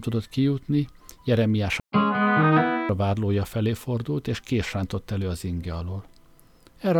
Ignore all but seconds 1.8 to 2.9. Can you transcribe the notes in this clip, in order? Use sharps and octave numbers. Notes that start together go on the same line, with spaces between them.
G#3 C#4
G#3 B3
B3
D#3 D#4
D#4
B3 E4